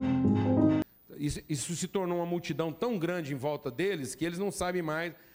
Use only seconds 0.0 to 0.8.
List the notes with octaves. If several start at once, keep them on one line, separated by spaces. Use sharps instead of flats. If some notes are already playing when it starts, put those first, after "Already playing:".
Already playing: F2 C3 G#3 C4
G#2 F3 G#3
C4
D#3 G#3 D#4